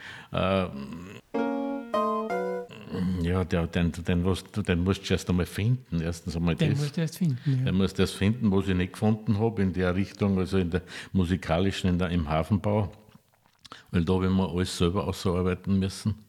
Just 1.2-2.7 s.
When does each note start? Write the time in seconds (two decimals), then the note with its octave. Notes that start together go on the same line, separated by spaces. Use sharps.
1.34 A#3 C#4 A#4
1.94 A3 D#5 C6
2.30 F#3 B4 F5